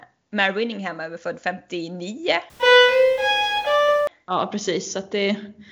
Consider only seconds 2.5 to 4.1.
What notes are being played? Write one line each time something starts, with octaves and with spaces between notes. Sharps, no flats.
B4
C5
G#5
D5